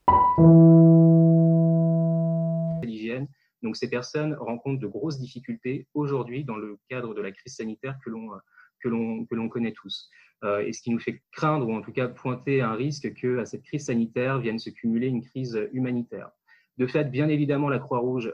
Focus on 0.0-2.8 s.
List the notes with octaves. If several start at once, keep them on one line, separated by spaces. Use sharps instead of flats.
B5
E3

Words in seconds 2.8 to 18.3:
à l'hygiène. Donc ces personnes rencontrent de grosses difficultés aujourd'hui dans le cadre de la crise sanitaire que l'on que l'on que l'on connaît tous. et ce qui nous fait craindre ou en tout cas pointer un risque que à cette crise sanitaire vienne se cumuler une crise humanitaire. De fait, bien évidemment, la Croix-Rouge